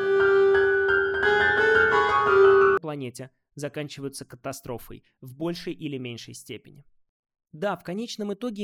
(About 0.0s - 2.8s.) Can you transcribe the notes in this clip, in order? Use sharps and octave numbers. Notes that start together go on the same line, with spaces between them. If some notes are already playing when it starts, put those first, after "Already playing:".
Already playing: G4 F#6 G#6
F6 G6
F#6 G#6
F6 G6
G6
G#4 F#6 G#6
G6 A6
A4 F#6 G#6
F6 G6
G#4 B5 C#6
C#6 D#6
G4 D#6 F6
E6 F#6
D6 E6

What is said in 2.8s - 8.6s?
планете заканчиваются катастрофой в большей или меньшей степени. Да, в конечном итоге